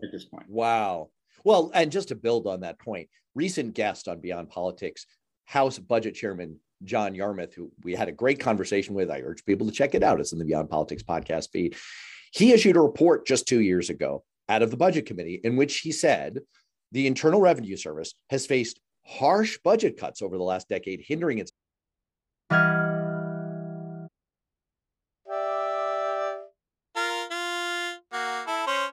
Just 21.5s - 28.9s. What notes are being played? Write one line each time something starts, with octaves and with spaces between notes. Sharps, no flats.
E3 G3 D#5 F#5 F6 G#6
G4 D5 E5
F4 A#4
F4
A#3 F#4
E4 A4
C#4 C5